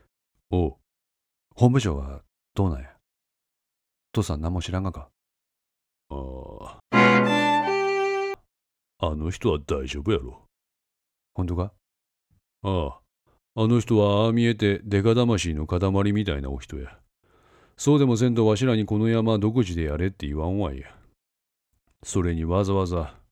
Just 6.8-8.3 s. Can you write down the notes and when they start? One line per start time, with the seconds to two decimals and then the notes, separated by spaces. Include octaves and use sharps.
6.92 B2 G#3 B3 C#4 F4 F#5
7.25 D4 A5
7.63 G4